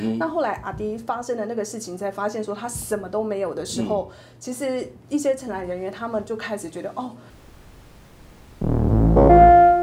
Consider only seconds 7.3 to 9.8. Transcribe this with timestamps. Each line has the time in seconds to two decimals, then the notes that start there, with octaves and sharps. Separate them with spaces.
8.61 D#1
8.89 A1
9.16 C#2
9.29 F4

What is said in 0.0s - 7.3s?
那后来阿迪发生的那个事情，才发现说他什么都没有的时候，嗯、其实一些承揽人员他们就开始觉得，哦，